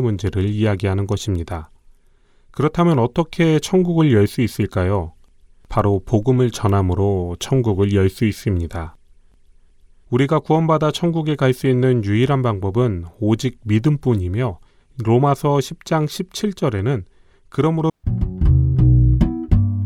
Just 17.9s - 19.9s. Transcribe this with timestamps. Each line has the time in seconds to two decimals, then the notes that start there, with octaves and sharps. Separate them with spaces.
18.07 A#2 F#3
18.21 F#2
18.41 D#2 C3
18.79 B1 D#3
19.21 B3 E4
19.51 G2 A#3